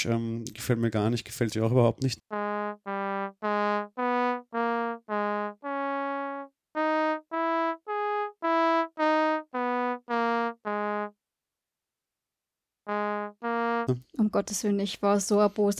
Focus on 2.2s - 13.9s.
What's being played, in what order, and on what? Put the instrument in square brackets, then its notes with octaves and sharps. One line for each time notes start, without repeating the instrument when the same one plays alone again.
[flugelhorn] G#3
G3
G#3
B3
A#3
G#3
C#4
D#4
E4
G#4
E4
D#4
B3
A#3
G#3
G#3
A#3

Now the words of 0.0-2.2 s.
Ähm, gefällt mir gar nicht, gefällt dir auch überhaupt nicht.